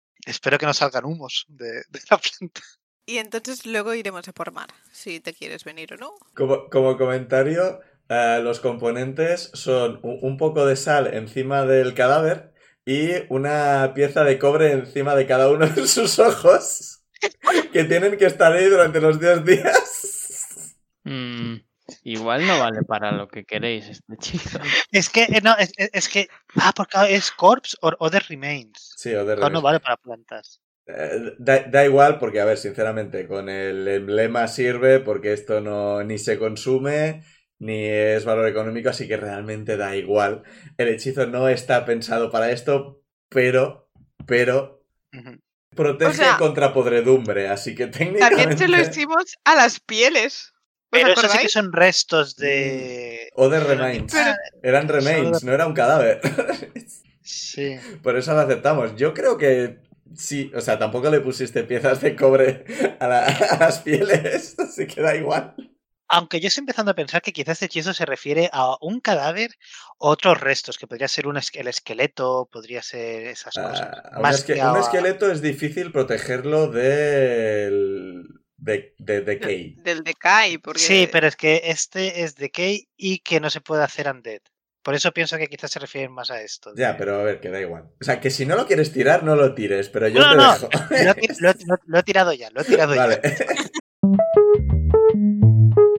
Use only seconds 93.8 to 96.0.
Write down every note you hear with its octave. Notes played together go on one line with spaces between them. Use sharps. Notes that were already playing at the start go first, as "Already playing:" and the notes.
G3
E5
G#4
C#2
D#2
A4
G#3
A2
G#4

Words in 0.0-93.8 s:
Espero que no salgan humos de, de la planta. Y entonces luego iremos a por mar, si te quieres venir o no. Como, como comentario, eh, los componentes son un, un poco de sal encima del cadáver y una pieza de cobre encima de cada uno de sus ojos que tienen que estar ahí durante los 10 días. Mm, igual no vale para lo que queréis este hechizo. Es que, eh, no, es, es- que. Ah, porque es corpse or other remains. Sí, o de No, vale para plantas. Eh, da, da igual porque, a ver, sinceramente, con el emblema sirve porque esto no ni se consume ni es valor económico, así que realmente da igual. El hechizo no está pensado para esto, pero, pero protege O sea- contra podredumbre, así que técnicamente... También se lo hicimos a las pieles. ¿Os Pero eso sí que son restos de. O de remains. Pero- Eran remains, no era un cadáver. Sí. Por eso lo aceptamos. Yo creo que sí, o sea, tampoco le pusiste piezas de cobre a, la- a las pieles, así que da igual. Aunque yo estoy empezando a pensar que quizás este hechizo se refiere a un cadáver o otros restos, que podría ser un es- el esqueleto, podría ser esas cosas. Ah, un, Más esque- que a- un esqueleto es difícil protegerlo del de, de decay. Del decay, porque... Sí, pero es que este es decay y que no se puede hacer undead. Por eso pienso que quizás se refieren más a esto. Ya, pero a ver, que da igual. O sea, que si no lo quieres tirar, no lo tires, pero yo No, te no, dejo. Lo, lo he- lo- lo he tirado ya, lo he tirado vale. ya.